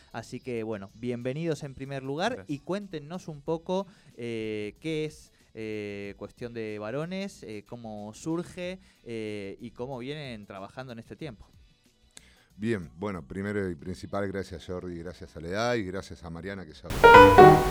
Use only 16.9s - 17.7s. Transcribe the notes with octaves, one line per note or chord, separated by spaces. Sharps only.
A#4
G2 B4
D#3 G3 F#4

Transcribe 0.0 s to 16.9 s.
Así que bueno, bienvenidos en primer lugar Gracias. y cuéntenos un poco eh, qué es eh, cuestión de varones, eh, cómo surge y cómo vienen trabajando en este tiempo. Bien, bueno, primero y principal, gracias Jordi, gracias a Soledad y gracias a Mariana, que ya